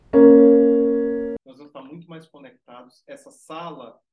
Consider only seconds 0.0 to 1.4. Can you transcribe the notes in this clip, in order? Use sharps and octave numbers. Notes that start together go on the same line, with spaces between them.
A#3 C#4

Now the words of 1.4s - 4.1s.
nós vamos estar muito mais conectados. Essa sala